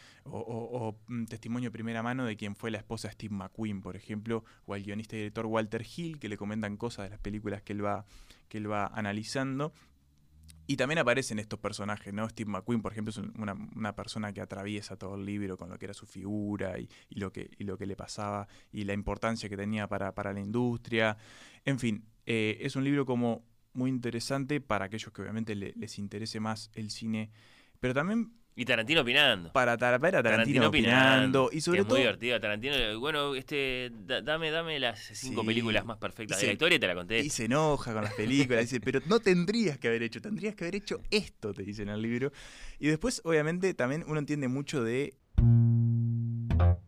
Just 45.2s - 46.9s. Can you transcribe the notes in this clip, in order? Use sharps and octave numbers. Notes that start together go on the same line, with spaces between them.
A#2
E2
F2